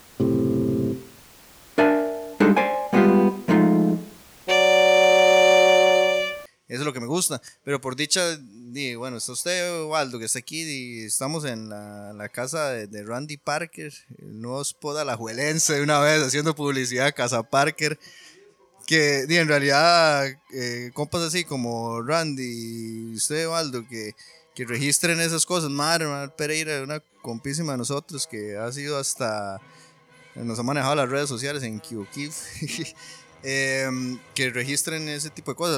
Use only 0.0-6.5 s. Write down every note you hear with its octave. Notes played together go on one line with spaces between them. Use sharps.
F#1 A2 C3
D4 A#4 D5 E5 G#5 A5
G3 G#3 D4 D#4 G#4 A4
C5 D5 G#5
G3 G#3 B3 D4 F4 G4
F3 G#3 A3 D#4 F4
F#3 D5